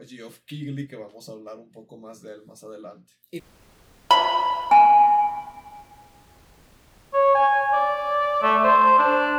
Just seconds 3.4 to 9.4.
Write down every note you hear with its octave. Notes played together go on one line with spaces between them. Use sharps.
B5
G#5
C#5
G#5
D5
A3
C5
D4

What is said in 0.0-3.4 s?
Geoff Keighley, que vamos a hablar un poco más de él más adelante. Y